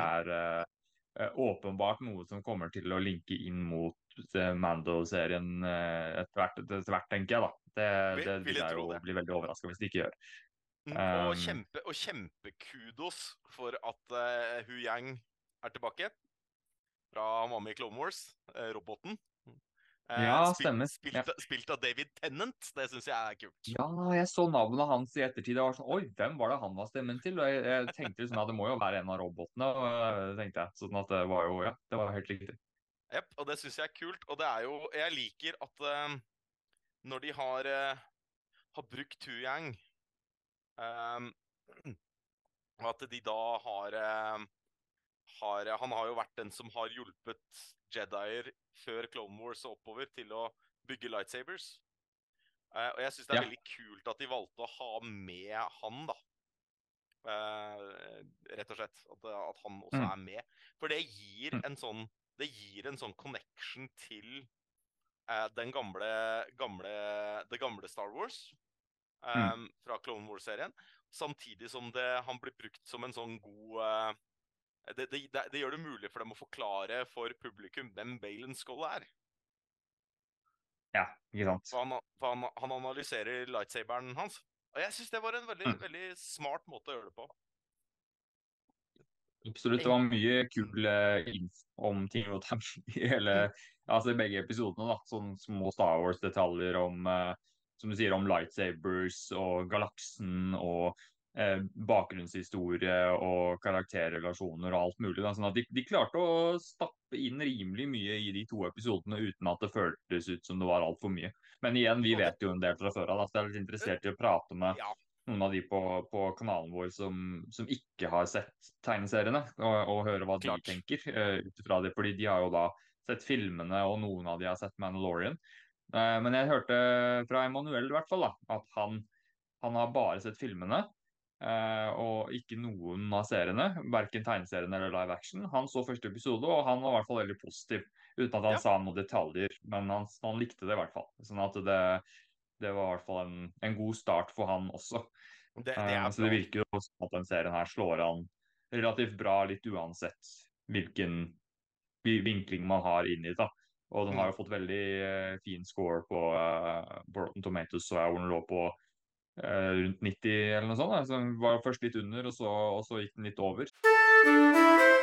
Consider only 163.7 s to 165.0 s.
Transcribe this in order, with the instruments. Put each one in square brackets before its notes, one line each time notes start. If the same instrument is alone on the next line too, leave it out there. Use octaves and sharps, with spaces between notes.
[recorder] A4
D4
E4
C5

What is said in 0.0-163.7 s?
er uh, åpenbart noe som kommer til å linke inn mot Mando-serien etter hvert, etter hvert, tenker jeg. da. Det, Vil- det vil jeg det. bli veldig overraska hvis de ikke gjør. Mm, og, kjempe, og kjempekudos for at uh, Hu Yang er tilbake. Fra mamma i Clone Wars, roboten. Eh, Ja, stemmer. Spilt, spilt av David Tennant. Det syns jeg er kult. Ja, jeg så navnet hans i ettertid. Jeg var sånn, Oi, hvem var det han var stemmen til? Og jeg, jeg tenkte liksom, ja, det må jo være en av robotene. Og, øh, tenkte jeg. Sånn at det var jo, ja, det var helt riktig. Jepp, og det syns jeg er kult. Og det er jo Jeg liker at uh, når de har, uh, har brukt Hu Yang eh, At de da har, eh, har Han har jo vært den som har hjulpet Jedier før Clone Wars og oppover til å bygge lightsabers. Uh, og jeg syns det er Ja. veldig kult at de valgte å ha med han, da. Uh, rett og slett. At, at han også Mm. er med. For det gir Mm. en sånn Det gir en sånn connection til uh, den gamle, gamle Det gamle Star Wars. Um, Mm. Fra Clone Wars-serien. Samtidig som det, han blir brukt som en sånn god det, det, det, det gjør det mulig for dem å forklare for publikum hvem Balen Skull er. Ja, ikke sant. For han, for han, han analyserer lightsaberen hans. Og jeg syns det var en veldig, Mm. veldig smart måte å gjøre det på. Absolutt. Det var mye kul eh, info om ting og tang i hele, altså begge episodene. da, Sånn små Star Wars-detaljer om uh, som du sier, om lightsabers og galaksen og bakgrunnshistorie og karakterrelasjoner og alt mulig. Da. Sånn at de, de klarte å stappe inn rimelig mye i de to episodene uten at det føltes ut som det var altfor mye. Men igjen, vi vet jo en del fra før av. så jeg er litt interessert i å prate med noen av de på, på kanalen vår som, som ikke har sett tegneseriene, og, og høre hva de tenker uh, ut ifra det. Fordi de har jo da sett filmene, og noen av de har sett Mandalorian. Eh, men jeg hørte fra Emanuel i hvert fall da, at han, han har bare sett filmene. Eh, og ikke noen av seriene, verken tegneseriene eller live action. Han så første episode, og han var i hvert fall veldig positiv. Uten at han Ja. sa noen detaljer, men han, han likte det i hvert fall. Sånn at det, det var i hvert fall en, en god start for han også. det, det er så det virker jo som at den serien her slår an relativt bra, litt uansett hvilken vinkling man har inn i det. Og den har Mm. jo fått veldig uh, fin score på, uh, Borton Tomatoes, så jeg hvor den lå på rundt 90 eller noe sånt. da. Så den var først litt under, og så, og så gikk den litt over.